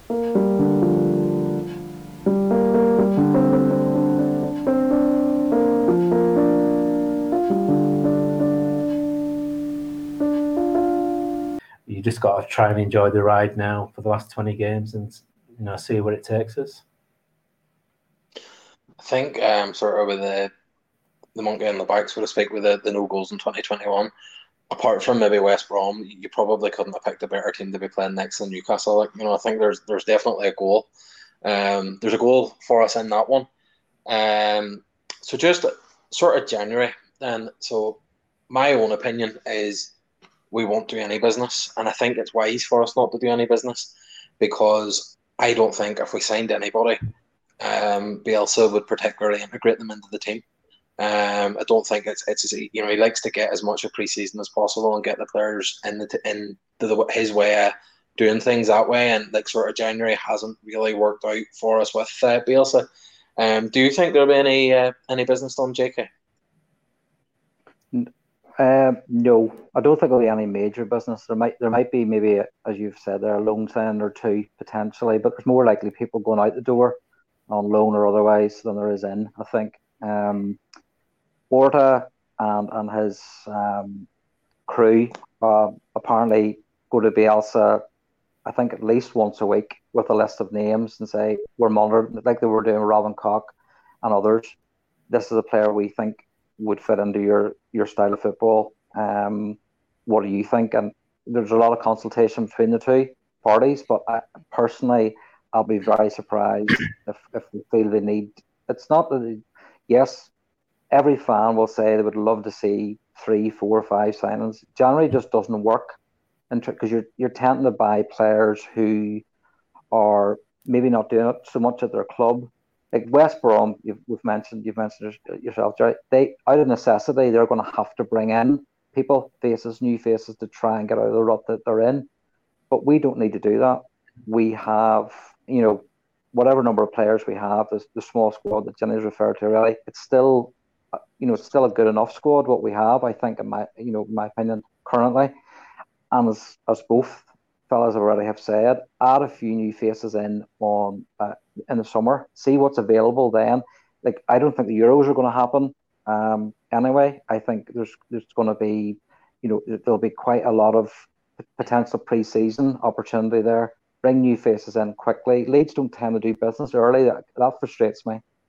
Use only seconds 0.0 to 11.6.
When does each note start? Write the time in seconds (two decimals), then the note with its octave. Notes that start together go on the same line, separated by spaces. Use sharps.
0.10 A#3
0.35 G3
0.59 D3
0.82 F3
2.26 G3
2.51 A#3
2.74 A#3
2.98 G3
3.17 D3
3.34 C4
3.53 C4
3.71 C4
3.95 D4
4.19 D4
4.43 D4
4.67 C4
4.91 D4
5.52 A#3
5.88 F3
6.12 A#3
6.36 D4
7.32 F4
7.50 G3
7.68 D3
8.04 D4
8.40 D4
10.20 D4
10.57 F4
10.75 F4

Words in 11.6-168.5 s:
You just got to try and enjoy the ride now for the last 20 games and you know see where it takes us. I think um, sort of with the the monkey in the back, so to speak, with the, the no goals in 2021. Apart from maybe West Brom, you probably couldn't have picked a better team to be playing next than Newcastle. Like you know, I think there's there's definitely a goal. Um, there's a goal for us in that one. Um, so just sort of January, and so my own opinion is we won't do any business, and I think it's wise for us not to do any business because I don't think if we signed anybody um, Bielsa would particularly integrate them into the team. Um, I don't think it's it's you know he likes to get as much of preseason as possible and get the players in the in the, his way of doing things that way. And like sort of January hasn't really worked out for us with uh, Bielsa. Um, do you think there'll be any uh, any business done, JK? Um, no, I don't think there'll be any major business. There might there might be maybe, as you've said, there a loan sign or two potentially, but there's more likely people going out the door on loan or otherwise than there is in. I think um, Orta and and his um, crew uh, apparently go to Bielsa. I think at least once a week with a list of names and say we're monitored like they were doing Robin Koch and others. This is a player we think would fit into your your style of football. Um, what do you think? And there's a lot of consultation between the two parties, but I, personally, I'll be very surprised if, if we feel they need. It's not that, they, yes, every fan will say they would love to see three, four, five signings. January just doesn't work, because you're you're tending to buy players who are maybe not doing it so much at their club. Like West Brom, you've, we've mentioned, you've mentioned uh, yourself, Jerry. They out of necessity, they're going to have to bring in people, faces, new faces, to try and get out of the rut that they're in. But we don't need to do that. We have you know, whatever number of players we have, the, the small squad that Jenny's referred to, really, it's still, uh, you know, it's still a good enough squad what we have. I think, in my, you know, my opinion, currently, and as as both fellas already have said, add a few new faces in on uh, in the summer, see what's available then. Like, I don't think the Euros are going to happen. Um, anyway, I think there's there's going to be, you know, there'll be quite a lot of potential pre-season opportunity there bring new faces in quickly. Leeds don't tend to do business early. That, that frustrates me.